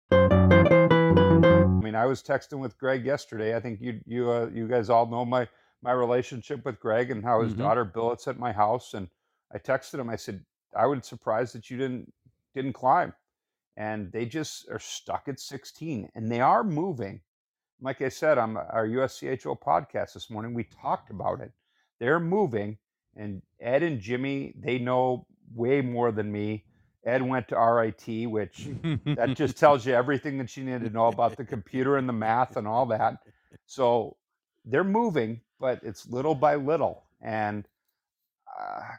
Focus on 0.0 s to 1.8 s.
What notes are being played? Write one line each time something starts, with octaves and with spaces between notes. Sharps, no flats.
F#2 C5
F#2 D5
E3 C5
D5
E3 C5
E3 B4
F#2
B4
E3
C5
F#2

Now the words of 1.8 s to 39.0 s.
mean, I was texting with Greg yesterday. I think you you uh, you guys all know my my relationship with Greg and how his Mhm. daughter billets at my house. And I texted him. I said, I would surprise that you didn't didn't climb. And they just are stuck at 16, and they are moving. like I said on our USCHO podcast this morning, we talked about it. They're moving, and Ed and Jimmy, they know way more than me. Ed went to RIT, which that just tells you everything that you need to know about the computer and the math and all that. So they're moving, but it's little by little. And uh,